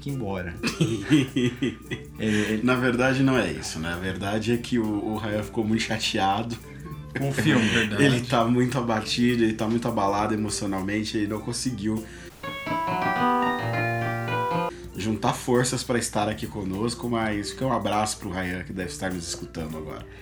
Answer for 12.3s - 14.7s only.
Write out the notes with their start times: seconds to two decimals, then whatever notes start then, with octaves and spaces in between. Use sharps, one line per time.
12.43 C#5
12.66 E4
12.87 F#3
13.02 G4
13.16 B3
13.42 A#5
13.59 A#2
13.73 F4
14.01 G4
14.28 B4
14.51 F3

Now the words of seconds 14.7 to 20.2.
juntar forças pra estar aqui conosco, mas fica um abraço pro Ryan que deve estar nos escutando agora.